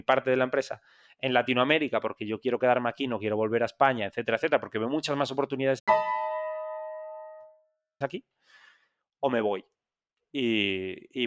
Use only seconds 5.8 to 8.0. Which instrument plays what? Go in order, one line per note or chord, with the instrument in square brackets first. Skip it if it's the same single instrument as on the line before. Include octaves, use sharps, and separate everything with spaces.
[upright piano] D#5 A5 B5 B6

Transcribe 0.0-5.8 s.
parte de la empresa en Latinoamérica, porque yo quiero quedarme aquí, no quiero volver a España, etcétera, etcétera, porque veo muchas más oportunidades